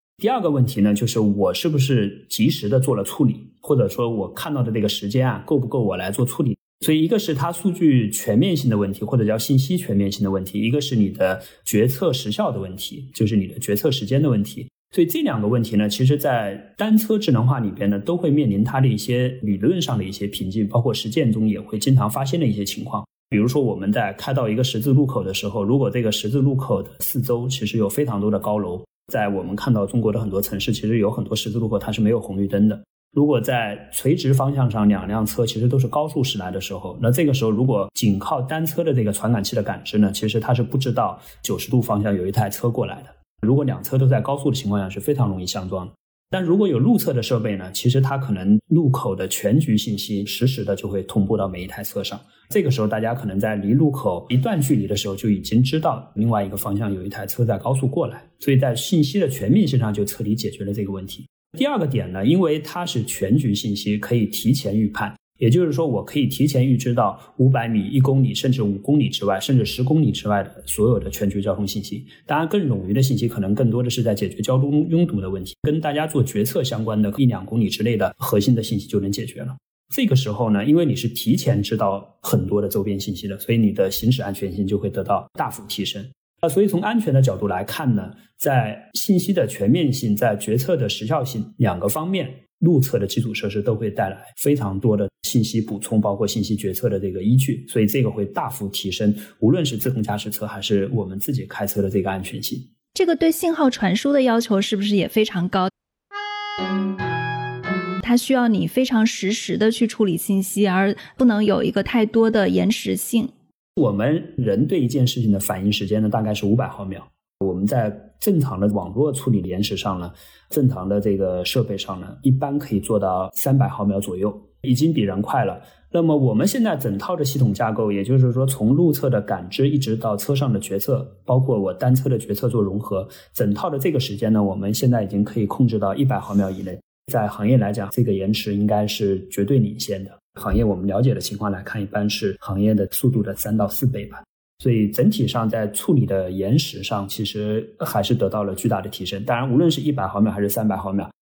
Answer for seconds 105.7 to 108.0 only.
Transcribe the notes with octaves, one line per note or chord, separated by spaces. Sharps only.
G#4
G3 C#4 F#4
B2 E3 G#5
F3 F#3 G#3 A4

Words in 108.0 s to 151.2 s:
它需要你非常实时的去处理信息，而不能有一个太多的延时性。我们人对一件事情的反应时间呢，大概是五百毫秒。我们在正常的网络处理延时上呢，正常的这个设备上呢，一般可以做到三百毫秒左右。已经比人快了。那么我们现在整套的系统架构，也就是说，从路测的感知一直到车上的决策，包括我单车的决策做融合，整套的这个时间呢，我们现在已经可以控制到一百毫秒以内。在行业来讲，这个延迟应该是绝对领先的。行业我们了解的情况来看，一般是行业的速度的三到四倍吧。所以整体上在处理的延时上，其实还是得到了巨大的提升。当然，无论是一百毫秒还是三百毫秒。